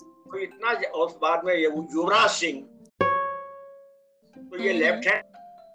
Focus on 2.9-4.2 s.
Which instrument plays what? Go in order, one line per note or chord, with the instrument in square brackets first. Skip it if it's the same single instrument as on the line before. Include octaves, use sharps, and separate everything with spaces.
[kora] C#5